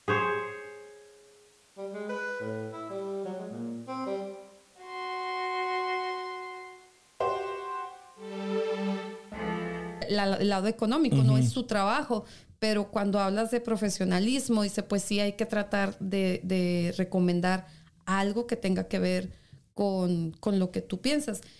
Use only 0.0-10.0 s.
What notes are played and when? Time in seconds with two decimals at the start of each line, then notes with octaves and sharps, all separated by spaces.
0.08 G#4 C5 C#5
1.78 G3
1.93 G#3
2.09 B4
2.40 A2
2.72 E4
2.90 G3
3.24 F#3
3.37 G#3
3.51 A#2
3.87 C4
4.06 G3
4.80 F#4 C6
7.20 F#4 G4 C5
8.15 G3 A4
9.32 C2 E3 F3 G#3 A4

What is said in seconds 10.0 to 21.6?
la- el lado económico, no es su trabajo. Pero cuando hablas de profesionalismo, dice, pues sí hay que tratar de, de recomendar algo que tenga que ver con, con lo que tú piensas.